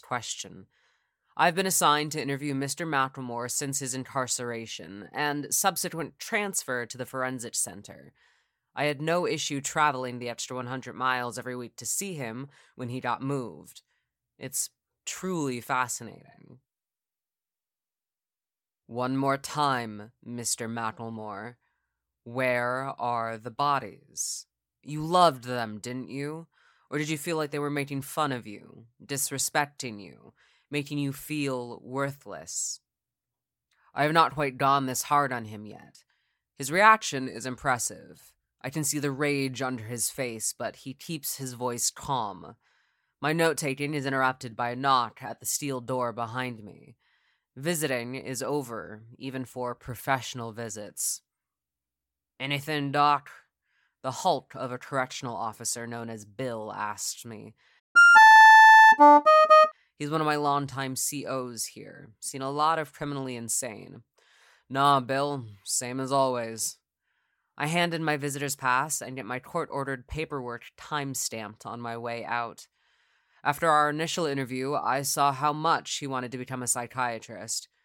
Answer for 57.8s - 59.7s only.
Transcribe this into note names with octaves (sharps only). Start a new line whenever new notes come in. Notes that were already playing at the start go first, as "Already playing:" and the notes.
F6
A5
D4
D#5
D#5